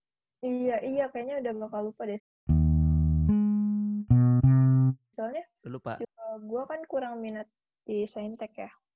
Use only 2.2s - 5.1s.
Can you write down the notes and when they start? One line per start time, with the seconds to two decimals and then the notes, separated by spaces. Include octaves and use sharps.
2.49 D#2
3.29 G#3
4.10 B2
4.43 C3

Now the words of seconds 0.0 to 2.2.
Iya iya kayaknya udah bakal lupa deh.